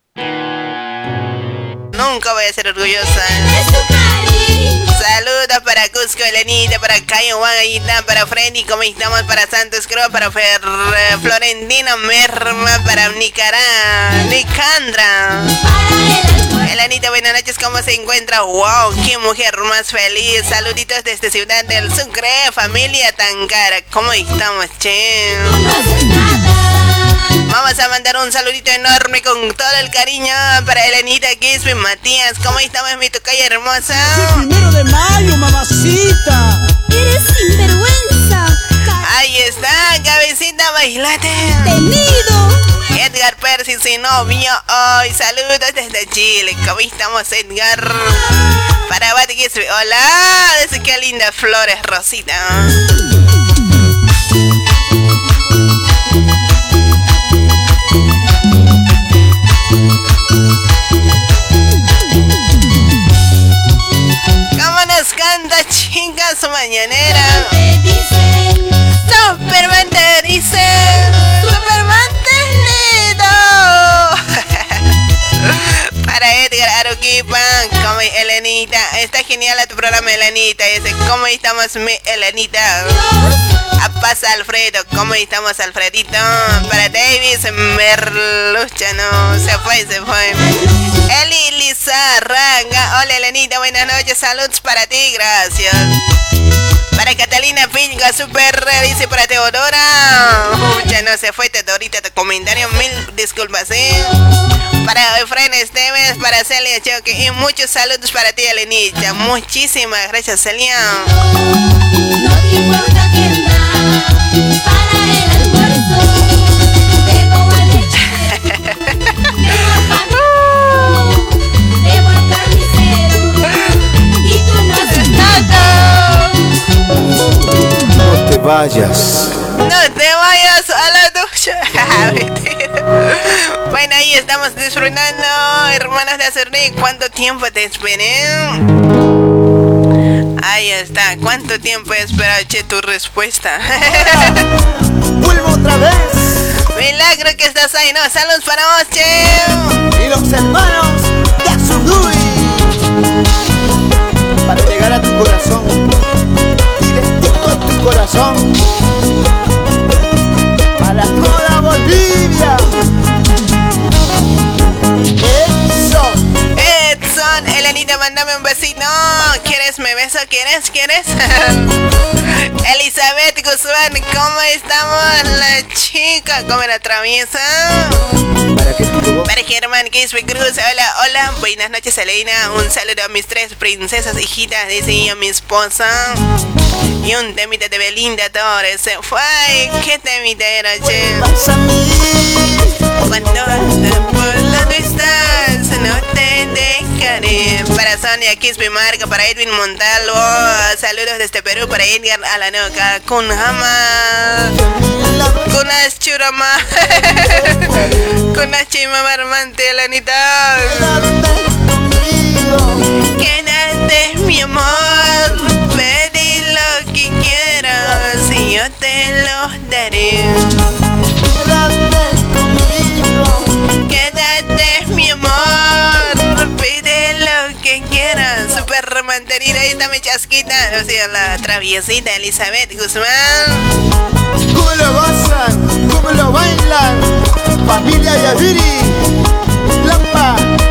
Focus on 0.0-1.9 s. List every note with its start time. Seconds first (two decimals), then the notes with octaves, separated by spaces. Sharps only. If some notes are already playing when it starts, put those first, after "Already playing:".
0.18 A#2 D#3 B4 F#5 G#5
1.04 G#2 B2 C#4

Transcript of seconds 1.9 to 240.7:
Nunca voy a ser orgullosa. Saludos para Cusco, Elenita, para Cayo Guayita, para Freddy, como estamos, para Santos Cruz, para Fer, eh, Florentino Merma, para Nicaragua, Nicandra. Elenita, buenas noches, ¿cómo se encuentra? ¡Wow! ¡Qué mujer más feliz! Saluditos desde Ciudad del Sucre, familia Tancara. ¿Cómo estamos, che? Vamos a mandar un saludito enorme con todo el cariño para Elenita Gisby Matías. ¿Cómo estamos, mi tocaya hermosa? Primero de mayo, mamacita. Eres sinvergüenza. Ahí está, cabecita, bailate. Tenido. Edgar Percy, su novio, hoy saludos desde Chile. ¿Cómo estamos, Edgar? Para Bati Gisby, hola. Dice qué linda flores, Rosita. ¿Cómo nos canta, chicas, mañanera? Superman te dice, Superman tenido. Para Edgar Aruquipa, como Elenita, está genial tu programa, Elenita. Dice, ¿cómo estamos, mi Elenita? A pasa Alfredo, ¿cómo estamos, Alfredito? Para Davis, Merlucha, no, se fue, se fue. Eli Lizarraga, hola Elenita, buenas noches, saludos para ti, gracias. Para Catalina Pinga, super dice para Teodora. Ya no se fue Teodorita, tu comentario, mil disculpas, ¿eh? Para Efraín Esteves, para Celia Choque y muchos saludos para ti, Elenita. Muchísimas gracias, Celia. Vayas. No te vayas a la ducha. Bueno, ahí estamos disfrutando, hermanas de Acerrí. ¿Cuánto tiempo te esperé? Ahí está. ¿Cuánto tiempo he esperado, che, tu respuesta? Vuelvo otra vez. Milagro que estás ahí, ¿no? Saludos para vos, che. Y los hermanos de Azurduy. Para llegar a tu corazón. Directo a corazón. Para Elenita, mándame un besito. ¿Quieres me beso? ¿Quieres? ¿Quieres? Elizabeth Guzmán, ¿cómo estamos? La chica, ¿cómo la atraviesa? Para Germán Gisby Cruz, hola, hola, buenas noches Elena, un saludo a mis tres princesas hijitas, dice y a mi esposa. Y un temita de Belinda Torres, se fue, ¿qué temita era, che? Cuando por la no estás, no te deja daré. Para Sonia Quispe Marca, para Edwin Montalvo. Saludos desde Perú para Edgar Alanoca. Kunhama. Kunas Churama. Kunas Chima Marmante, Alanita. Quédate, mi amor. Pedí lo que quieras y yo te lo daré. Super mantenida. Ahí está mi chasquita. O sea, la traviesita Elizabeth Guzmán. ¿Cómo lo gozan? ¿Cómo lo bailan? Familia Yaviri, Lampa,